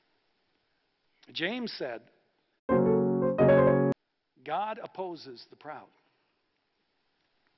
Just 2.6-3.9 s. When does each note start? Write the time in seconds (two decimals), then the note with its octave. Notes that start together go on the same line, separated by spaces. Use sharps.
2.69 C#3 F#3 A#3 C#4 C5
2.86 A4
3.22 C5
3.38 C#3 F#3 A#3 C#4 D#5
3.48 C#5
3.58 C5
3.67 C#5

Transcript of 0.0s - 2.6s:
James said,